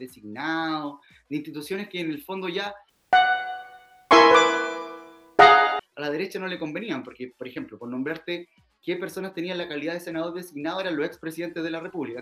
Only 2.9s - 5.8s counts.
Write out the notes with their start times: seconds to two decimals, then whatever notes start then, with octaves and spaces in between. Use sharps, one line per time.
3.13 F#5
4.11 E4 A#4 E5 G#5 C6 C#6
4.31 B4 D6
5.39 G#4 D#5 F5 F#5 A#5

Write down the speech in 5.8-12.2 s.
a la derecha no le convenían, porque, por ejemplo, por nombrarte qué personas tenían la calidad de senador designado eran los expresidentes de la República.